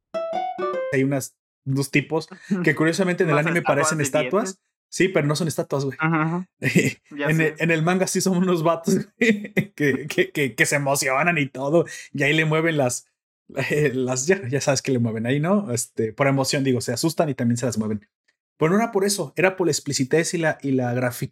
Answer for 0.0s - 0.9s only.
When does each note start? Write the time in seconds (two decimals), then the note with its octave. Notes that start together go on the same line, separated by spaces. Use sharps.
0.14 E5
0.33 F5 F#5
0.58 F#4 D5
0.73 C5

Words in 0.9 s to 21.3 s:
Hay unas, dos tipos que curiosamente en el anime parecen estatuas. Sí, pero no son estatuas, güey. en, el, manga sí son unos vatos que, que, que, se emocionan y todo. Y ahí le mueven las, las ya, ya, sabes que le mueven ahí, ¿no? Este, por emoción, digo, se asustan y también se las mueven. Pero no era por eso, era por la explicitez y la, y la